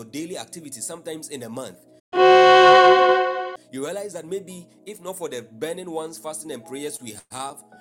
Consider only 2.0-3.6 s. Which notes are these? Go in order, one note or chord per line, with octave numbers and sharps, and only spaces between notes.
F#4 C5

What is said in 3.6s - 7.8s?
You realize that maybe if not for the burning ones, fasting and prayers we have